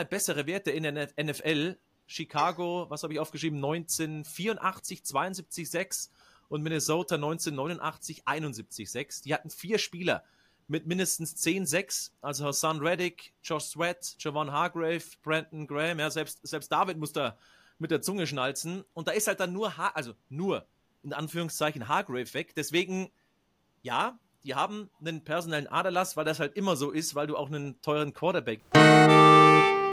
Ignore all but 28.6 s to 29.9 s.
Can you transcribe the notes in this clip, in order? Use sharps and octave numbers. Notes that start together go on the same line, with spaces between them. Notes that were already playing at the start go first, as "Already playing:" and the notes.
D#3 A3 F#4 F#5
G4 A4 D6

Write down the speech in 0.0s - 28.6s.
bessere Werte in der NFL. Chicago, was habe ich aufgeschrieben, 1984, 72-6 und Minnesota 1989 71-6. Die hatten vier Spieler mit mindestens 10-6, also Hassan Reddick, Josh Sweat, Javon Hargrave, Brandon Graham, ja, selbst, selbst David muss da mit der Zunge schnalzen. Und da ist halt dann nur, ha also nur, in Anführungszeichen, Hargrave weg. Deswegen, ja, die haben einen personellen Aderlass, weil das halt immer so ist, weil du auch einen teuren Quarterback